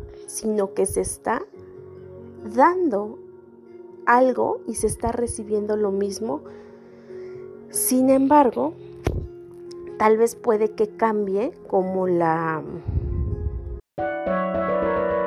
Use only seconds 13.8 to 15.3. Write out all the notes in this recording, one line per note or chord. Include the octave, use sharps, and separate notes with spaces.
E4 D5 F#5
F#3 C#5 E5
E4 C#5 E5
B4 D5
E4 A#4 C#5
B4 D5
B4 D5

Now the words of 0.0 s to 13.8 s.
sino que se está dando algo y se está recibiendo lo mismo. Sin embargo, tal vez puede que cambie como la